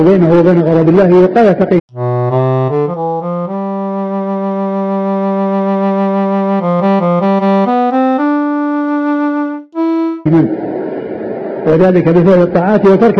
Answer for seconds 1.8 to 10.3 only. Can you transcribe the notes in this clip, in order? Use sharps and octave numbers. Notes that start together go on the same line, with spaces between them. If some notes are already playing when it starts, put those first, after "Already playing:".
B2
C3
D3
F3
E3
F3
G3
F3
G3
F3
G3
G3
B3
C4
D4
E4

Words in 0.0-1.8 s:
بينه وبين غضب الله وقاية تقي